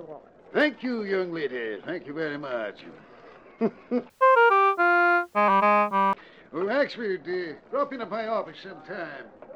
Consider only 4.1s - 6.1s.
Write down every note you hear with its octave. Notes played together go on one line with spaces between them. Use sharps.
C5
A#4
G4
F4
G#3
G3
G#3
G3